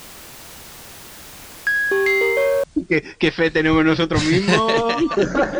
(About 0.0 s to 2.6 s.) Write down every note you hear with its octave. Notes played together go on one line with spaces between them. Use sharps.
G#6
G4
C7
A#4
C#5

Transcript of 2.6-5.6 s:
¿Qué, qué fe tenemos nosotros mismos.